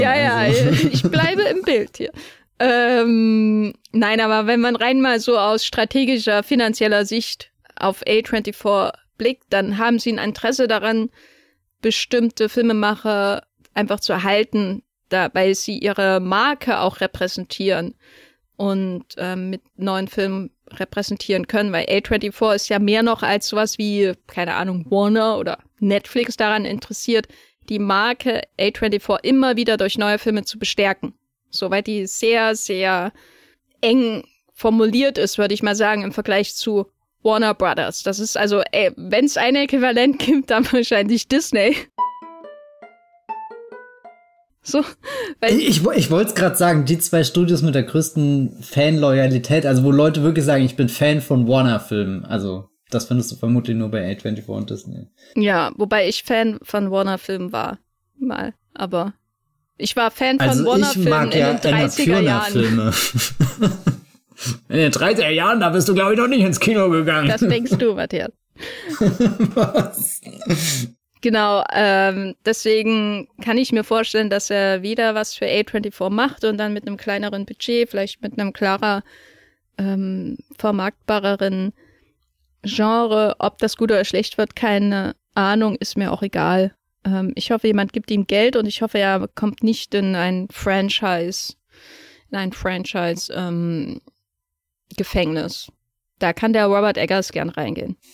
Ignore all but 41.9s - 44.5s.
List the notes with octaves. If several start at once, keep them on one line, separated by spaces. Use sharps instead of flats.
B5
E4
D5
F5
A5
A#4
B4
F5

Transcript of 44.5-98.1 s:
So, ich ich wollte es gerade sagen, die zwei Studios mit der größten Fanloyalität, also wo Leute wirklich sagen, ich bin Fan von Warner-Filmen. Also das findest du vermutlich nur bei A24 und Disney. Ja, wobei ich Fan von Warner-Filmen war. Mal. Aber ich war Fan von also Warner-Filmen ja in den 30er Jahren. In den 30er Jahren, da bist du, glaube ich, noch nicht ins Kino gegangen. Das denkst du, Matthias. Was? Genau, ähm, deswegen kann ich mir vorstellen, dass er wieder was für A24 macht und dann mit einem kleineren Budget, vielleicht mit einem klarer ähm, vermarktbareren Genre. Ob das gut oder schlecht wird, keine Ahnung, ist mir auch egal. Ähm, ich hoffe, jemand gibt ihm Geld und ich hoffe, er kommt nicht in ein Franchise, in ein Franchise ähm, Gefängnis. Da kann der Robert Eggers gern reingehen.